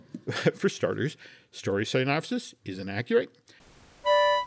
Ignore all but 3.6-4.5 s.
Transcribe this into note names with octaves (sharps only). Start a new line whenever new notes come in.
D5 B5